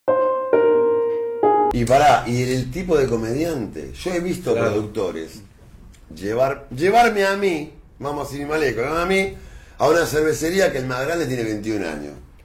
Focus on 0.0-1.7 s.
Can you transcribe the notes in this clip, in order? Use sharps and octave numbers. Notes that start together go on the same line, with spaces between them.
C5
A#4
G#4